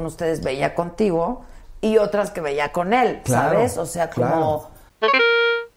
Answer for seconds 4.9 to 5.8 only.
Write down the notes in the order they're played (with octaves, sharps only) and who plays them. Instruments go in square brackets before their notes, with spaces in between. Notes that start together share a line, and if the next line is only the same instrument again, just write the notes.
[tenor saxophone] A3
C#5
C4
A#4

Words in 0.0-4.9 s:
ustedes, veía contigo y otras que veía con él, Claro, ¿sabes? O sea, como, claro.